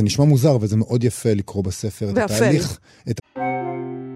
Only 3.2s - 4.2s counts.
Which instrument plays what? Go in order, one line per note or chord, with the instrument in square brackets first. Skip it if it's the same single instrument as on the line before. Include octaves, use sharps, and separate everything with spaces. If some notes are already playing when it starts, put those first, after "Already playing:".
[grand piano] C3 [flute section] C5
[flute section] F#5
F4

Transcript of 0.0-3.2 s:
נשמע מוזר וזה מאוד יפה לקרוא בספר. את. התהליך, את